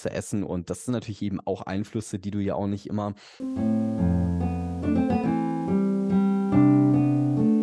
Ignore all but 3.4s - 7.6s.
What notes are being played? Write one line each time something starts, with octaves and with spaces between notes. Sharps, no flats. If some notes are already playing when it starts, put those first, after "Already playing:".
Already playing: C4
A2
F2
B3
A3 D4
C4
B3
E3 C4
G3
G3
C3 D4
B3
A3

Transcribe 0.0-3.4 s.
zu essen und das sind natürlich eben auch Einflüsse, die du ja auch nicht immer